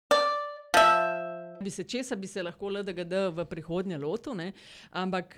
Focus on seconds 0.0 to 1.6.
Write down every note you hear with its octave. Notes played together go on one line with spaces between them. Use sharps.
D5
F3 E5